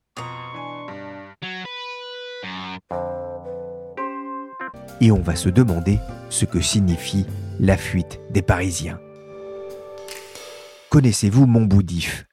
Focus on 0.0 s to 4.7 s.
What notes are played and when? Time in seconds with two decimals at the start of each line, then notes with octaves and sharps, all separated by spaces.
0.17 F2 B2 A#5 C6 C#6 D#6 F7
0.54 E3 D4 G#5
0.88 G2
1.42 F#3
1.65 B4
2.43 F#2
2.91 F2 D3 C5
3.44 B4
3.97 C#4 G4 C5
4.60 C4 F4